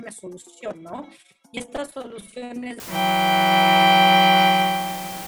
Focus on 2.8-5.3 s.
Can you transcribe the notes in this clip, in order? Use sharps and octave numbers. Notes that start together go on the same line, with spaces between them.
E3 F#3 G5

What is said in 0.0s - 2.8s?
una solución, ¿no? Y estas soluciones,